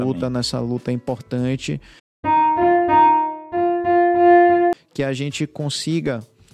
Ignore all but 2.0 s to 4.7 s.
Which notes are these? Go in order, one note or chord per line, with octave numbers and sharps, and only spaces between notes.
D#4
F4
D#4
F4
F4
F4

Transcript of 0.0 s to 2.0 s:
luta, nessa luta importante,